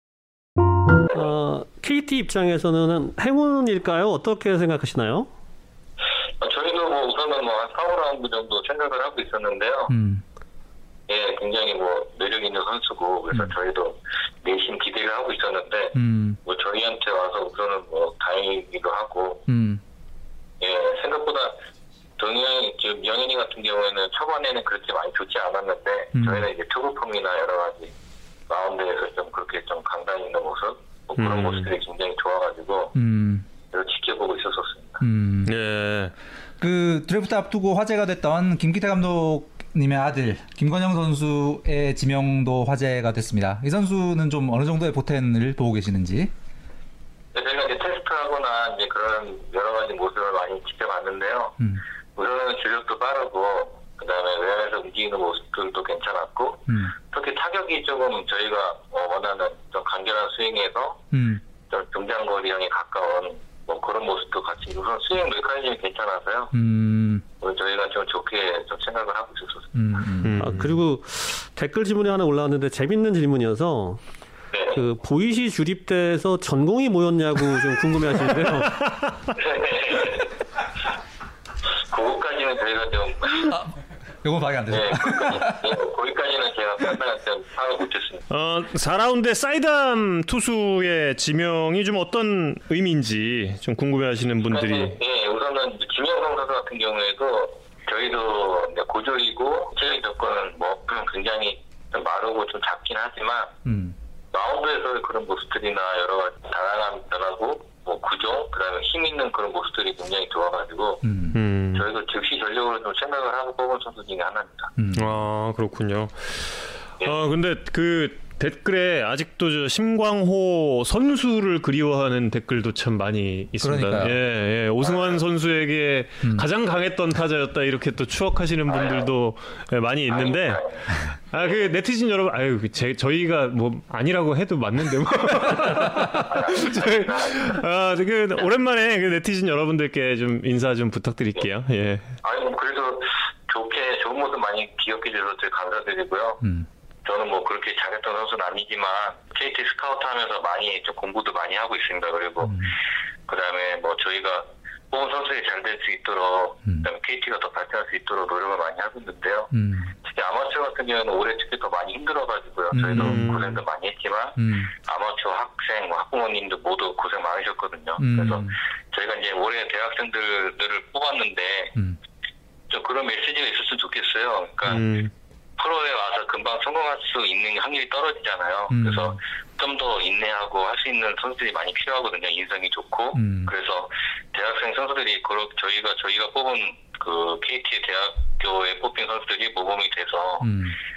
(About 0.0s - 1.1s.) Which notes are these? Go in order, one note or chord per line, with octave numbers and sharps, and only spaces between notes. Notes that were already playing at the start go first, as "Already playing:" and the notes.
F#2 F4 A#5
F1 E2 F6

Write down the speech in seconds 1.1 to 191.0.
어, KT 입장에서는 행운일까요? 어떻게 생각하시나요? 어, 저희도 뭐 우선은 뭐 한 4, 5라운드 정도 생각을 하고 있었는데요. 음. 예, 굉장히 뭐 매력 있는 선수고 그래서 저희도 내심 기대를 하고 있었는데 음. 뭐 저희한테 와서 우선은 뭐 다행이기도 하고 음. 예 생각보다 동현 지금 명현이 같은 경우에는 초반에는 그렇게 많이 좋지 않았는데 음. 저희는 이제 투구폼이나 여러 가지 마운드에서 좀 그렇게 좀 강단 있는 모습 뭐 그런 음. 모습들이 굉장히 좋아가지고 음. 지켜보고 있었었습니다. 음. 예. 그 드래프트 앞두고 화제가 됐던 김기태 감독 님의 아들 김건영 선수의 지명도 화제가 됐습니다. 이 선수는 좀 어느 정도의 포텐을 보고 계시는지. 저희가 이제 테스트하거나 이제 그런 여러 가지 모습을 많이 지켜봤는데요. 음. 우선은 주력도 빠르고 그다음에 외야에서 움직이는 모습들도 괜찮았고 음. 특히 타격이 조금 저희가 어, 원하는 좀 간결한 스윙에서 음. 좀 중장거리형에 가까운 뭐 그런 모습도 같이 우선 스윙 메커니즘이 괜찮아서요. 음. 오늘 저희가 좀 좋게 좀 생각을 하고 있었어요. 음. 음. 음. 아, 그리고 댓글 질문이 하나 올라왔는데 재밌는 질문이어서 네. 그 보이시 주립대에서 전공이 뭐였냐고 좀 궁금해하시는데요. 그거까지는 저희가 좀 요건 방해 안 되죠. 네, 거기 어, 4라운드에 사이담 투수의 지명이 좀 어떤 의미인지 좀 궁금해하시는 분들이 네, 우선은 김영성 선수 같은 경우에도 저희도 이제 고졸이고 체력 조건은 뭐 굉장히 좀 마르고 좀 작긴 하지만 음. 마운드에서의 그런 모습들이나 여러 가지 다양한 변하고 뭐 구종 그다음에 힘 있는 그런 모습들이 굉장히 좋아가지고 음. 음. 저희도 즉시 전력으로 좀 생각을 하고 뽑은 선수 중에 하나입니다. 음. 아 그렇군요. 어 근데 그 댓글에 아직도 저 심광호 선수를 그리워하는 댓글도 참 많이 있습니다. 그러니까요. 예, 예. 오승환 선수에게 음. 가장 강했던 타자였다 이렇게 또 추억하시는 분들도 예, 많이 있는데 아 그 네티즌 여러분 아유 그 제, 저희가 뭐 아니라고 해도 맞는데 뭐. 저희, 아, 그 오랜만에 그 네티즌 여러분들께 좀 인사 좀 부탁드릴게요. 예. 아니 뭐 그래도 좋게 좋은 모습 많이 기억해 주셔서 되게 감사드리고요. 음. 저는 뭐 그렇게 잘했던 선수는 아니지만 KT 스카우트 하면서 많이 좀 공부도 많이 하고 있습니다. 그리고 음. 그다음에 뭐 저희가 뽑은 선수들이 잘 될 수 있도록 음. 그다음에 KT가 더 발전할 수 있도록 노력을 많이 하고 있는데요. 음. 특히 아마추어 같은 경우는 올해 특히 더 많이 힘들어가지고요. 저희도 음. 고생도 많이 했지만 음. 아마추어 학생, 뭐 학부모님도 모두 고생 많으셨거든요. 음. 그래서 저희가 이제 올해 대학생들을 뽑았는데 음. 좀 그런 메시지가 있었으면 좋겠어요. 그러니까 음. 프로에 와서 금방 성공할 수 있는 확률이 떨어지잖아요. 음. 그래서 좀 더 인내하고 할 수 있는 선수들이 많이 필요하거든요. 인성이 좋고. 음. 그래서 대학생 선수들이 그렇 저희가 저희가 뽑은 그 KT 대학교에 뽑힌 선수들이 모범이 돼서 음.